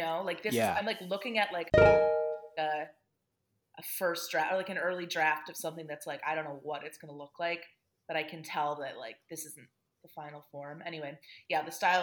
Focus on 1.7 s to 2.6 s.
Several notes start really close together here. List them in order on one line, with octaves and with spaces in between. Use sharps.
D#5 A#4 A5 G#5